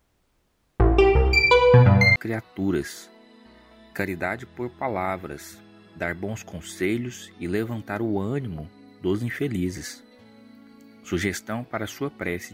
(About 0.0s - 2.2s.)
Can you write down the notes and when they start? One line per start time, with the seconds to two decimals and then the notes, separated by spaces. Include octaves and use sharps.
0.80 A1
0.98 G4
1.15 C2
1.33 D7
1.51 B4
1.74 B2
1.86 G2
2.01 C7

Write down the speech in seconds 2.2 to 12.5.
criaturas. Caridade por palavras, dar bons conselhos e levantar o ânimo dos infelizes. Sugestão para sua prece